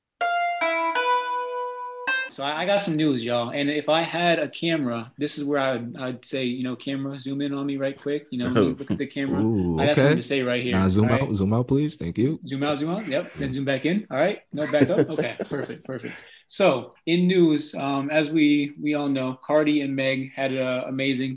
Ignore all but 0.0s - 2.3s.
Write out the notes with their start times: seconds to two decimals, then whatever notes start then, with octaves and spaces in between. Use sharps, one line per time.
0.21 F5
0.61 E4
0.95 B4
2.07 C5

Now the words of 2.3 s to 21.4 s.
So I, I, got some news, y'all. And if I had a camera, this is where I would I'd say, you know, camera, zoom in on me right quick. You know, look at the camera. Ooh, I got something to say right here. Now zoom right? out, zoom out, please. Thank you. Zoom out, zoom out. Yep. Then zoom back in. All right. No, back up. Okay. perfect. Perfect. So in news, um, as we we all know, Cardi and Meg had an amazing,